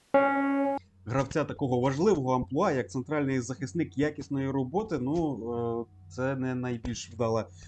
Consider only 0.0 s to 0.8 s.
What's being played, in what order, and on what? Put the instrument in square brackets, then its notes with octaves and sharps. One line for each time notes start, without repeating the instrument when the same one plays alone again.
[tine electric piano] C#4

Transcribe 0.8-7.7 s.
гравця такого важливого амплуа, як центральний захисник якісної роботи, ну е, це не найбільш вдала